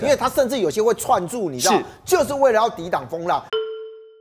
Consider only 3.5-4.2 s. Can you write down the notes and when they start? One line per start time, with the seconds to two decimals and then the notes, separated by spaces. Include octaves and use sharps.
3.53 A4